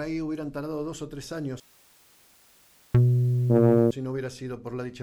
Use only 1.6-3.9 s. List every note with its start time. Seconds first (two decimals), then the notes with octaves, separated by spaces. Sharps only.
2.94 B2
3.50 A#2